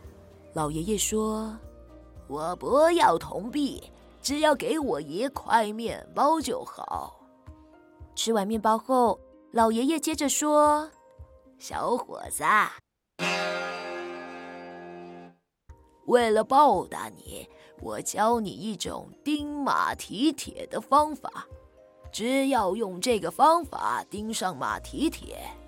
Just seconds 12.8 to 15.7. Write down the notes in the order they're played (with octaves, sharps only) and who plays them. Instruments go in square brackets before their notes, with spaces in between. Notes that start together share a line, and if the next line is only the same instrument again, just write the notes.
[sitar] F2 F3 G3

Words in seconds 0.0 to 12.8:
老爷爷说：“我不要铜币，只要给我一块面包就好。”吃完面包后，老爷爷接着说：“小伙子，